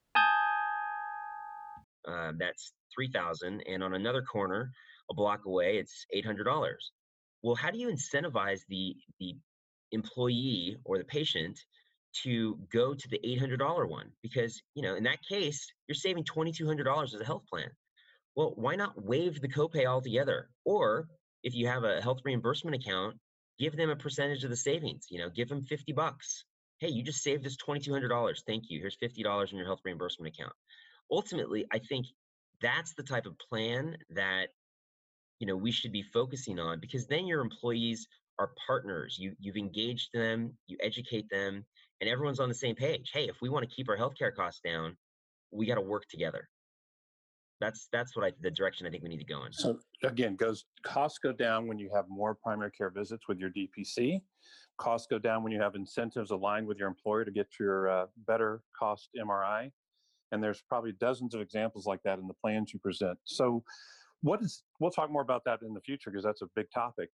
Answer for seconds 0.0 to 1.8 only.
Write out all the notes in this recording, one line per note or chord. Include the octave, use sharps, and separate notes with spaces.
G#5 A5 D#6 G6 G#6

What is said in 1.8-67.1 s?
uh, that's 3000 and on another corner a block away it's $800 well how do you incentivize the the employee or the patient to go to the $800 one? Because you know in that case you're saving $2200 as a health plan. Well why not waive the copay altogether? Or if you have a health reimbursement account give them a percentage of the savings you know give them 50 bucks. Hey you just saved us $2200 thank you. Here's $50 in your health reimbursement account ultimately i think that's the type of plan that you know we should be focusing on because then your employees are partners you you've engaged them you educate them and everyone's on the same page hey if we want to keep our healthcare costs down we got to work together that's that's what i the direction i think we need to go in So again, goes costs go down when you have more primary care visits with your DPC. Costs go down when you have incentives aligned with your employer to get your uh, better cost MRI. And there's probably dozens of examples like that in the plans you present. So, what is? We'll talk more about that in the future because that's a big topic.